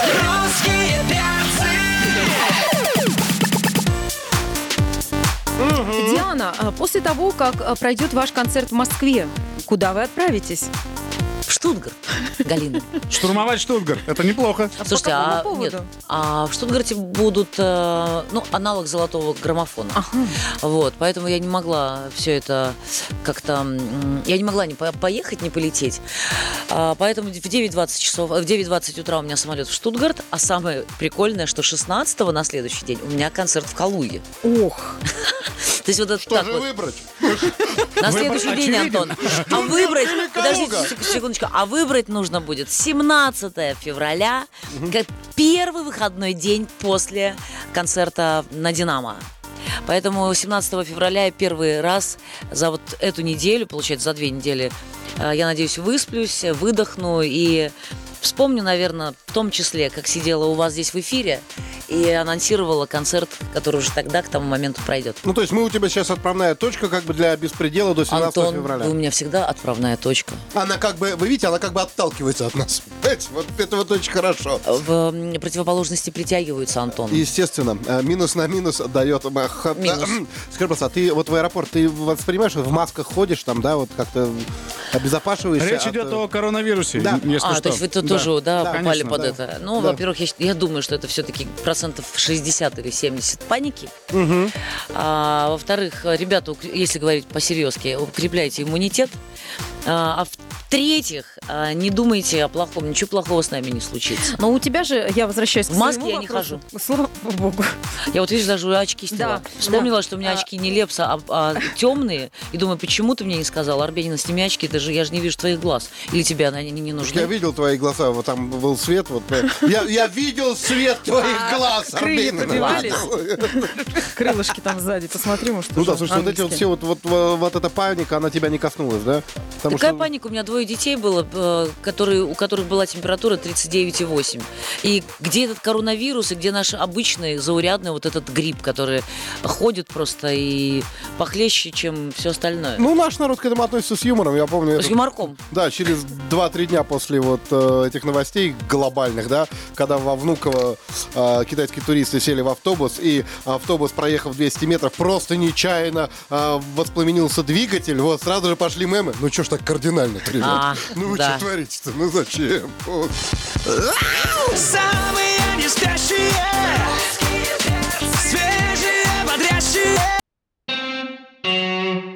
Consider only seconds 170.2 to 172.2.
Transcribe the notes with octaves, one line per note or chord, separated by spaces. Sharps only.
C4
F#3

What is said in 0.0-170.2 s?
Русские перцы. Диана, а, после того, как а, пройдет ваш концерт в Москве, куда вы отправитесь? В Штутгарт, Галина. Штурмовать Штутгарт. Это неплохо. А Слушайте, по какому а, нет, а в Штутгарте будут, э, ну, аналог золотого граммофона. Ага. Вот, поэтому я не могла все это как-то... Я не могла не по- поехать, не полететь. А, поэтому в 9.20 часов, в 9.20 утра у меня самолет в Штутгарт, а самое прикольное, что 16 на следующий день у меня концерт в Калуге. Ох, То есть вот это Что так же вот. выбрать? На следующий день. Антон. А выбрать, или подождите сек- секундочку, а выбрать нужно будет 17 февраля, как первый выходной день после концерта на «Динамо». Поэтому 17 февраля я первый раз за вот эту неделю, получается, за две недели, э, я надеюсь, высплюсь, выдохну и вспомню, наверное, в том числе, как сидела у вас здесь в эфире и анонсировала концерт, который уже тогда, к тому моменту пройдет. Ну, то есть мы у тебя сейчас отправная точка как бы для беспредела до 17 Антон, февраля. вы у меня всегда отправная точка. Она как бы, вы видите, она как бы отталкивается от нас. Понимаете, вот это вот очень хорошо. В противоположности притягиваются, Антон. Естественно, э, минус на минус дает... м, х- Минус. Скажи, просто, а ты вот в аэропорт, ты воспринимаешь, в масках ходишь там, да, вот как-то обезопашиваешься? Речь от, идет э, о коронавирусе, Да. если а, что. то есть вы тут Да. тоже, да, Да, попали конечно, под да. это. Ну, Да. во-первых, я, я думаю, что это все-таки процентов 60 или 70 паники. А, во-вторых, ребята, если говорить по-серьезки, укрепляйте иммунитет. А, а в-третьих, а, не думайте о плохом, ничего плохого с нами не случится. но у тебя же, я возвращаюсь к В маске я не вопросу. Слава богу. Я вот, видишь, даже очки сняла. Да, Вспомнила, да. что у меня А- очки не лепса, а, темные. И думаю, почему ты мне не сказал, Арбенина, сними очки, даже я же не вижу твоих глаз. Или тебе они не, не нужны? Я видел твои глаза, вот там был свет, вот. э, Я, я видел свет твоих глаз, Арбенина. Крылышки там сзади, посмотри, может, Ну да, слушай, вот эти вот все, вот, вот, вот, эта паника, она тебя не коснулась, да? Какая паника? У меня двое детей было, э, которые, у которых была температура 39,8. И где этот коронавирус, и где наш обычный, заурядный вот этот грипп, который ходит просто и похлеще, чем все остальное. Ну, наш народ к этому относится с юмором, я помню. С это- юморком. Да, через 2-3 дня после вот э, этих новостей глобальных, да, когда во Внуково э, китайские туристы сели в автобус, и автобус, проехав 200 метров, просто нечаянно э, воспламенился двигатель, вот, сразу же пошли мемы. Ну, что ж так кардинально, ребят? Ну, вы да. что творите-то? Ну, зачем? Самые не